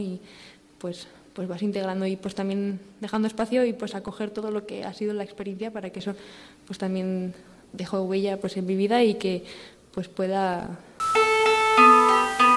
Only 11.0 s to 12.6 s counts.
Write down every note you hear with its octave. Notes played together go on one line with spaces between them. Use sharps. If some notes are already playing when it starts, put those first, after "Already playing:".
Already playing: E6
A4
A4
B3
G4
B3